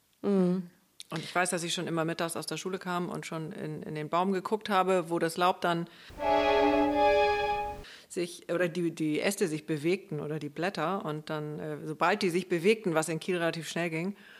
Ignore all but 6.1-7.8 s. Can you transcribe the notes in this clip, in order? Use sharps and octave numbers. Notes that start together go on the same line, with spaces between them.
D4 G#4 C#5 E5 G#5
G#4 D5 G#5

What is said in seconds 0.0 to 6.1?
Mhm. Und ich weiß, dass ich schon immer mittags aus der Schule kam und schon in, in den Baum geguckt habe, wo das Laub dann